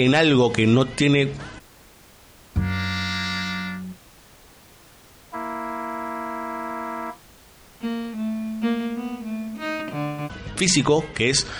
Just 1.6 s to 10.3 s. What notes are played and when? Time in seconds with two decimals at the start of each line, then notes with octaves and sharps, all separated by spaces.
2.56 F#2 F#3 A#3 D4
5.33 A#3 E4
7.82 A#3
8.16 A3
8.62 A#3
8.96 B3
9.24 A3
9.58 D#4
9.92 D3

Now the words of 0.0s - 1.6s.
en algo que no tiene